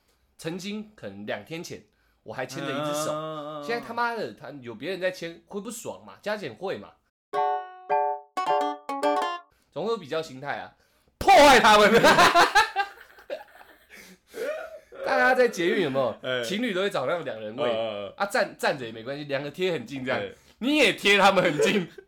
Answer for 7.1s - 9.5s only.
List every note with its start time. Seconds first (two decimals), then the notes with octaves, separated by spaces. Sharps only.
7.33 F#4 G#4 D5 F#5 A5
7.89 G#4 D5 F#5 A5
8.37 F#4
8.46 F4 G#4 D5 F#5 A5
8.61 D4
8.89 C#4
9.02 D4 G#4 D5 F#5 A5
9.16 F#4
9.22 F4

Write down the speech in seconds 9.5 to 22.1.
总会有比较心态啊，破坏他们。大家在捷运有没有？情侣都会找那种两人位啊，站站着也没关系，两个贴很近这样，你也贴他们很近，